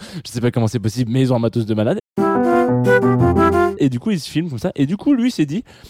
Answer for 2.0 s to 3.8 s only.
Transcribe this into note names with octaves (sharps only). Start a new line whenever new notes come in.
G3 E4
B3
F4
B3
B2
G3 B4
B2 G4
F2 F4
G3 E4
F4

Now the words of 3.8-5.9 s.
Et du coup, ils se filment comme ça. Et du coup, lui s'est dit,